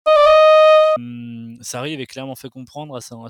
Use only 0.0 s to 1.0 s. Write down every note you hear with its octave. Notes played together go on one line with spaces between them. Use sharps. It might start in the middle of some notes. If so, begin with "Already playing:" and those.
D#5
D5
D#5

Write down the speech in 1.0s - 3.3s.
Sarri avait clairement fait comprendre à, à